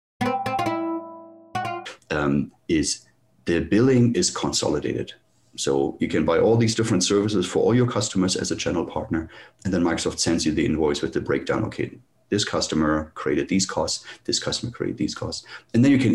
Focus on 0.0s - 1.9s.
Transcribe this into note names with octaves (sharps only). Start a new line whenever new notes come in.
B3
C4
C4
F4
E4
F#4
F4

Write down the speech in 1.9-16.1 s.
um, is the billing is consolidated. So you can buy all these different services for all your customers as a channel partner, and then Microsoft sends you the invoice with the breakdown. Okay, this customer created these costs, this customer created these costs, and then you can